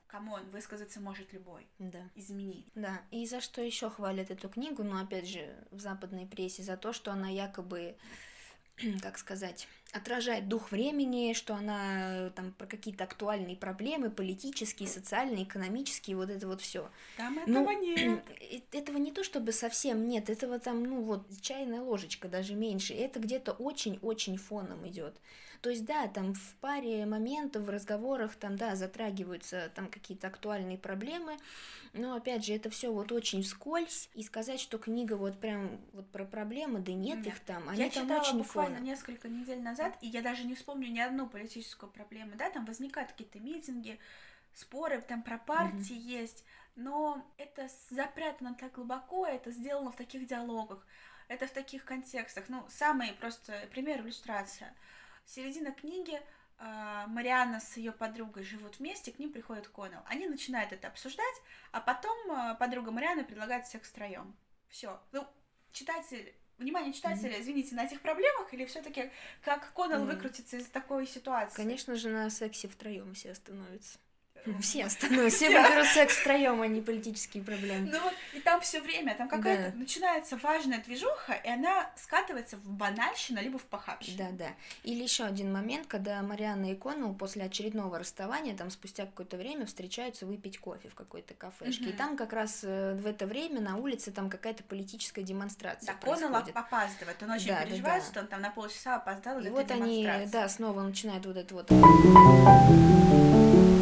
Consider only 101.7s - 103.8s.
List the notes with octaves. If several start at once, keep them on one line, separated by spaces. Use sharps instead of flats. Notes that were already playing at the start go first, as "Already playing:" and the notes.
Already playing: B1
E2 B5
F#3
B5
C3
E1 G5
E2
F#3
D3
A3
F#3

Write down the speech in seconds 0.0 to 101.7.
Come on, высказаться может любой. Да. Извини. Да. И за что еще хвалят эту книгу, ну, опять же, в западной прессе, за то, что она якобы как сказать, отражает дух времени, что она там про какие-то актуальные проблемы, политические, социальные, экономические, вот это вот все. Там ну, этого ну, нет. Этого не то чтобы совсем нет, этого там, ну вот, чайная ложечка, даже меньше. Это где-то очень-очень фоном идет. То есть, да, там в паре моментов, в разговорах, там, да, затрагиваются там какие-то актуальные проблемы, но, опять же, это все вот очень вскользь, и сказать, что книга вот прям вот про проблемы, да нет да. их там, они я там читала очень буквально фоном. несколько недель назад, и я даже не вспомню ни одну политическую проблему, да, там возникают какие-то митинги, споры, там про партии mm-hmm. есть, но это запрятано так глубоко, это сделано в таких диалогах, это в таких контекстах. Ну, самый просто пример иллюстрация– Середина книги э, Марианна с ее подругой живут вместе, к ним приходит Коннелл. Они начинают это обсуждать, а потом э, подруга Марианны предлагает секс втроем. Все. Ну, читатель внимание читателя, mm-hmm. извините, на этих проблемах, или все-таки как Коннелл mm-hmm. выкрутится из такой ситуации? Конечно же, на сексе втроем все остановятся. Все остальное, все выберут секс втроем, а не политические проблемы. Ну вот, и там все время, там какая-то да. начинается важная движуха, и она скатывается в банальщину, либо в похабщину. Да, да. Или еще один момент, когда Марианна и Коннелл после очередного расставания, там спустя какое-то время встречаются выпить кофе в какой-то кафешке. Угу. И там как раз э, в это время на улице там какая-то политическая демонстрация Да, Коннелл опаздывает, он очень да, переживает, да, да. что он там на полчаса опоздал И вот они, да, снова начинают вот это вот